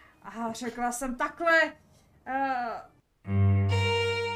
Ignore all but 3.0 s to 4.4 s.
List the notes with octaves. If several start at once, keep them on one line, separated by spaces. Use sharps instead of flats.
G2
A#4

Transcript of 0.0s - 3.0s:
a řekla jsem takhle, eh,